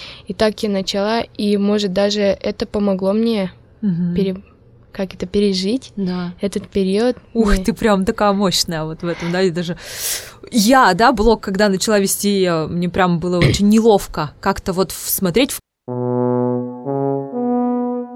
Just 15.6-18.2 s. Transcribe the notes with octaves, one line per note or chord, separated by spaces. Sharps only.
B2
C#3
B3